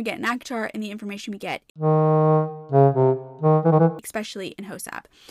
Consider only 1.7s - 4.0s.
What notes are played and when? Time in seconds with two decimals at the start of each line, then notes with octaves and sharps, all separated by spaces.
1.78 D#3
2.72 C#3
2.94 C3
3.41 D#3
3.64 E3
3.71 D#3
3.79 E3